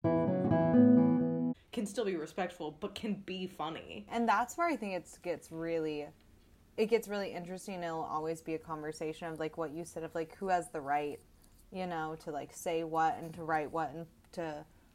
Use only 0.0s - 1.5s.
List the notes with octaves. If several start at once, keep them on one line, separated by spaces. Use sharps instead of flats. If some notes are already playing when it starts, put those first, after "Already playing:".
E2 E3 E4
C#3 F#3 F#4
F#4
E2 E3 E4
A2 B3
E3
E3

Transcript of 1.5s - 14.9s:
can still be respectful but can be funny and that's where i think it gets really it gets really interesting it'll always be a conversation of like what you said of like who has the right you know to like say what and to write what and to